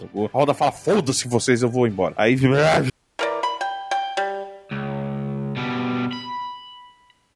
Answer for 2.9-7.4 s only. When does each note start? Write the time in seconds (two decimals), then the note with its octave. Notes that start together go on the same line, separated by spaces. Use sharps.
3.19 E3 A#4 D5
3.43 B5
3.61 G5
3.91 G5
4.17 G3
4.72 C#2
5.57 B2 G3
6.13 B5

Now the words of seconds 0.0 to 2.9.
sacou? A roda fala, foda-se vocês, eu vou embora. Aí.